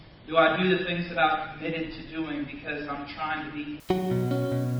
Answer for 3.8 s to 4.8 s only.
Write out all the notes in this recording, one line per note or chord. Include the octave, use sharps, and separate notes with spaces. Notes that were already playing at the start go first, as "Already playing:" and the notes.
F#3 F#4
B2
C#4
B2